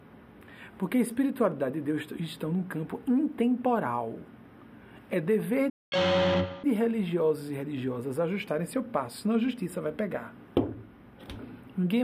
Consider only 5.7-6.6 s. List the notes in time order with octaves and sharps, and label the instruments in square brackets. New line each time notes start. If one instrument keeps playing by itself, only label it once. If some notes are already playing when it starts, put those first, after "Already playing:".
[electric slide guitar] F#2 C#3 F3 C#5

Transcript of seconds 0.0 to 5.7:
Porque a espiritualidade e Deus estão num campo intemporal. É dever